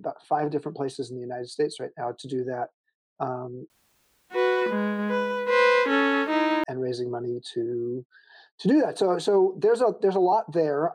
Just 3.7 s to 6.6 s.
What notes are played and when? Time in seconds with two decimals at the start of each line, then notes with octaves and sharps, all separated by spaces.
4.32 F#4 B4
4.70 G#3
5.10 B4
5.49 B4 C5
5.89 C#4 A4
6.30 D#4 E4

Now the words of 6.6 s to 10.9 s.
and raising money to to do that. So so there's a there's a lot there.